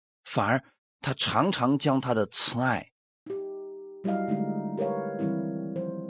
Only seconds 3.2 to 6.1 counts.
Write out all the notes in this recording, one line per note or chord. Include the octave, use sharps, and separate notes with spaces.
D#4 G4
F#3 G3 E4 D#5 F5
D3 G#3 A3 D#4
G4 A#4 B4 C#5 F5
D#3 E3 G3 C4 E4
F3 C5